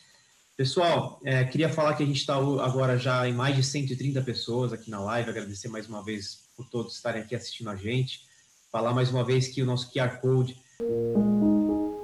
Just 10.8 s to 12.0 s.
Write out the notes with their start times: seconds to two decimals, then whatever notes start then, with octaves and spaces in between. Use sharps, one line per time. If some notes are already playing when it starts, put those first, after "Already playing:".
Already playing: A#3
10.89 A#2
11.15 G#3
11.41 D#4
11.69 G#4